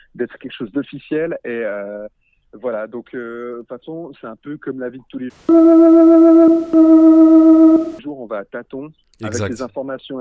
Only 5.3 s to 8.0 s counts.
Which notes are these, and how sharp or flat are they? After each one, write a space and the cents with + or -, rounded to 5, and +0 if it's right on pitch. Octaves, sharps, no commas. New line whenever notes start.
E4 +0
E4 -45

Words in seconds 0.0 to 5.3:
d'être quelque chose d'officiel. Et euh, voilà, donc euh, de toute façon, c'est un peu comme la vie de tous les